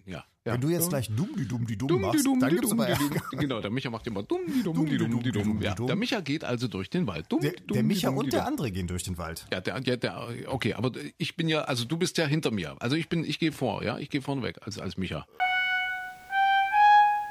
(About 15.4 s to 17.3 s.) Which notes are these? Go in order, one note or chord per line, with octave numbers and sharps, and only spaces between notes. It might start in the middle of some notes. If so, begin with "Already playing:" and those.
Already playing: F#5
G5
G#5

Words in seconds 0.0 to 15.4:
Ja. ja. Wenn du jetzt gleich dumm die dumm die dumm, machst, dumm, dann gibt's dumm, aber dumm. Genau, der Micha macht immer dumm, die dumm, die dumm, die dumm. Ja, der Micha geht also durch den Wald. Dumm, Der, dumm, der Micha und der. André gehen durch den Wald. Ja, der, ja, der, okay, aber ich bin ja, also du bist ja hinter mir. Also ich bin, ich gehe vor, ja, ich gehe vorne weg als als Micha.